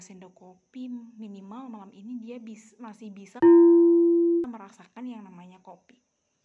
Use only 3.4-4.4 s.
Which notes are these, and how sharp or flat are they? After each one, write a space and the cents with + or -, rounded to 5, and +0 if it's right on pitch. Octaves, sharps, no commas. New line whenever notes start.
F4 -45